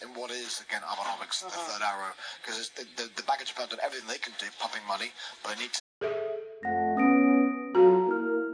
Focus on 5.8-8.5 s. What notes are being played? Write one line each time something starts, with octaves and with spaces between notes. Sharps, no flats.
G#4 A4 E5
F2 A3 F#5 A#6
B3 C#4 D#6 A#6 D7
F#3 F4 F#4 A4 A#5
A#3 E4 F6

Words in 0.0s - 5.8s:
in what is again Abenomics, uh-huh. the third arrow, because the, the, the Bank of Japan done everything they can do, pumping money, but they need to